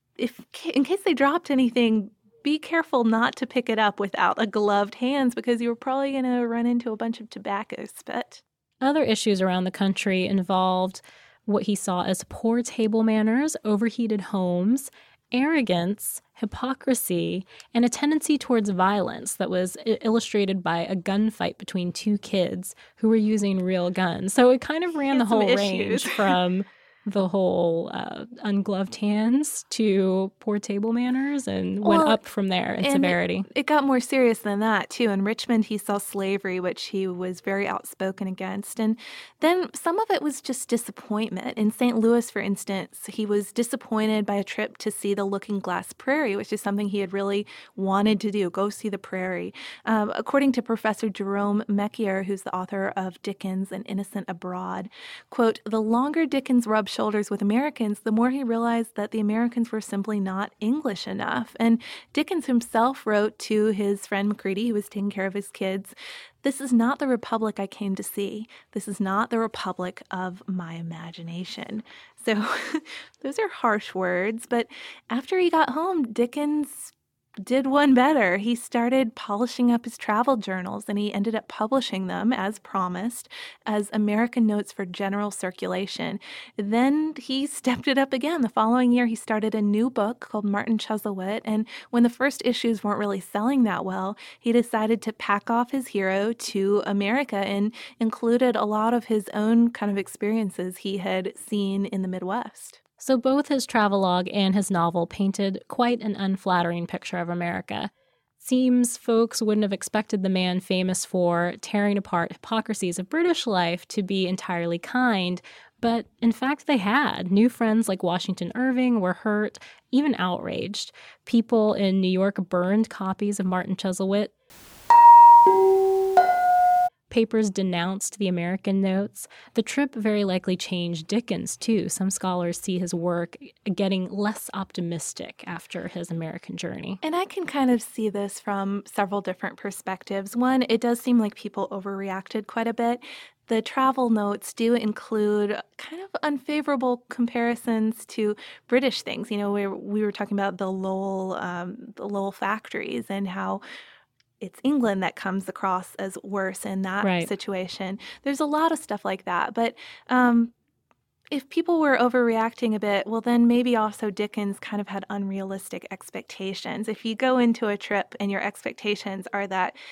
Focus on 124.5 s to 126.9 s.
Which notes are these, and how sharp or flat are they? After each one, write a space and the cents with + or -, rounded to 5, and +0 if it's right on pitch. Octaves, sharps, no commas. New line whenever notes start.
A#5 +25
G4 -35
F#5 -45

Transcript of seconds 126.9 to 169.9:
Papers denounced the American notes. The trip very likely changed Dickens, too. Some scholars see his work getting less optimistic after his American journey. And I can kind of see this from several different perspectives. One, it does seem like people overreacted quite a bit. The travel notes do include kind of unfavorable comparisons to British things. You know, where we were talking about the Lowell, um, the Lowell factories and how it's England that comes across as worse in that Right. situation. There's a lot of stuff like that, but um, if people were overreacting a bit, well, then maybe also Dickens kind of had unrealistic expectations. If you go into a trip and your expectations are that